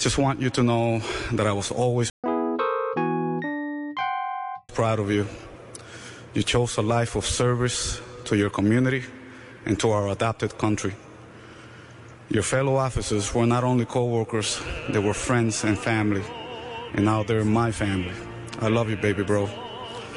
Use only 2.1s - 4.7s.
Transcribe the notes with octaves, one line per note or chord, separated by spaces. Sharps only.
B3 E4 G#4
A4 A#4 C5 C#6 D#6 E6
E3 B3 F#4 G#5
D4 A#6
F#5 G5 C6